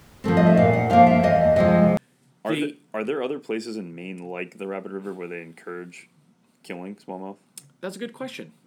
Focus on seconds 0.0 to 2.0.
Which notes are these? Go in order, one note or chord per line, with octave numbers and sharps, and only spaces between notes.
F3 A3 C4
D#5
E5
A#2 F5
F#5
F3 A#3 F5
E5
E2 D#5
C3 F3 G#3 D#5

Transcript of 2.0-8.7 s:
Are, there, are there other places in Maine like the Rapid River where they encourage killing smallmouth? That's a good question.